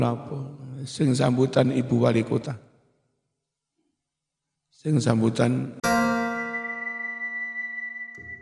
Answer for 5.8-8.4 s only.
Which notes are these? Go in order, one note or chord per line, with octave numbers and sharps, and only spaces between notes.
A#3 C5 B6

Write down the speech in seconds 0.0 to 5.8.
lapo, sing sambutan Ibu Wali Kota. Sing sambutan